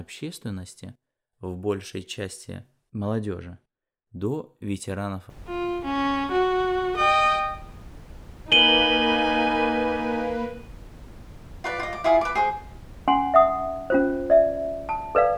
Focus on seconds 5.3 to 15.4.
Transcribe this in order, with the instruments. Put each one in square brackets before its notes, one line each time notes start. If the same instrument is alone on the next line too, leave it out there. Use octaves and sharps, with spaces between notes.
[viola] F4
C#4
F#4
D#5 G5
[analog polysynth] A#3 B4 [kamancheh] D#4 G#5 [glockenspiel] D#7 F#7 G7
[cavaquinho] F4 B4 D5
F4 D#5
D6
E4 F4 G#4 F5
B4 D6
G#4 C5
[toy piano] C#4 F#5 G#5 C6
E5 F#5 D#6
C#4 F4 C5
D5 E5
A5
A4 B4 D5 F5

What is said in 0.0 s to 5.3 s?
общественности, в большей части молодежи, до ветеранов